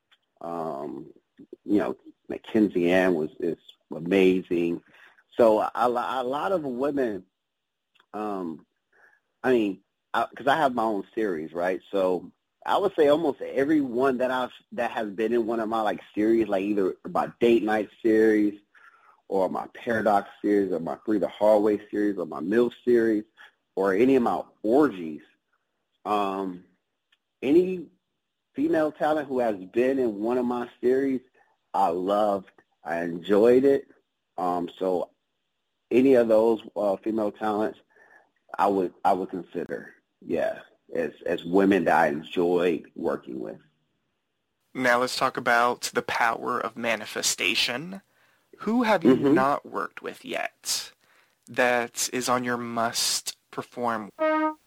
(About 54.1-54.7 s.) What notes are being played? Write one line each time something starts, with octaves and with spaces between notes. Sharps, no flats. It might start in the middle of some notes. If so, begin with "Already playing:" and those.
D#4